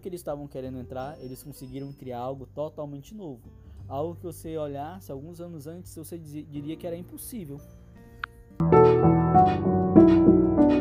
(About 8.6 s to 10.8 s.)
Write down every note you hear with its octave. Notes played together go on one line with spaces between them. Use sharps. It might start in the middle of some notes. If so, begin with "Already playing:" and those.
Already playing: E2
B2 A4
E2
G1 F#4
F#2
B1 E4
B1
B3 D4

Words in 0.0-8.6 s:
que eles estavam querendo entrar, eles conseguiram criar algo totalmente novo. Algo que você olhasse alguns anos antes, você diria que era impossível.